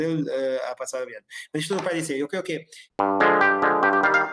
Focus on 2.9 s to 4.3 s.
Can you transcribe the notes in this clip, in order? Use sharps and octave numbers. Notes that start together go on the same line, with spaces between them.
G2
D3 F3 G#3
G2 G4
D3 F3 G#3
G2 G4
G4
D#3 G3 F5
F5